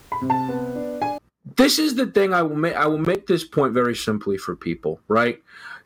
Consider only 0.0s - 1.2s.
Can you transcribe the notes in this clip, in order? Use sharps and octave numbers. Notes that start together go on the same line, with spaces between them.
B5
C3
A5
B3
D4
D4 G#5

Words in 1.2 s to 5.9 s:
this is the thing i will make i will make this point very simply for people right?